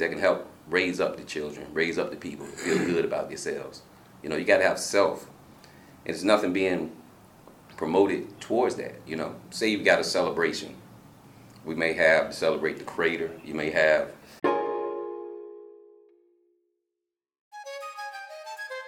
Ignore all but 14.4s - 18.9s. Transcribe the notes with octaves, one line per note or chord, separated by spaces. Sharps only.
F4 G#4 A#4 C#5 D#5 G#5
G#5
C#5
D#6
G#5
G5
D#5
A5
G#6
C5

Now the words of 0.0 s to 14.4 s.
that can help raise up the children, raise up the people, feel good about themselves. You know, you got to have self, and there's nothing being promoted towards that. You know, say you've got a celebration. We may have to celebrate the crater. You may have